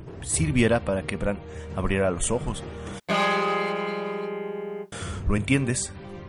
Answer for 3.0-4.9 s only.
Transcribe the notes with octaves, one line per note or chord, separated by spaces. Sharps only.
F3 G3 G#3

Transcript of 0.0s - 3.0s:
sirviera para que Bran abriera los ojos.